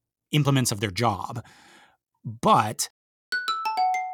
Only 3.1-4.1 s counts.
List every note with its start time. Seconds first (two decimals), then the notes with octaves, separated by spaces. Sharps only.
3.32 F#6
3.48 E6
3.65 A5
3.77 F#5
3.94 C7